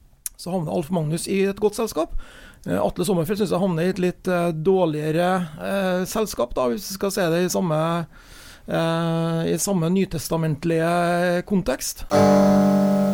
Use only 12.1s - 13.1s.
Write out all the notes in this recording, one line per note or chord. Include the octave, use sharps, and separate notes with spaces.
G2 D3 G#3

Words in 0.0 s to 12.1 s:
så havner Alf Magnus i et godt selskap. Atle Sommerfeld syns jeg havner i et litt dårligere selskap, da, hvis vi skal se det i samme i samme nytestamentlige kontekst.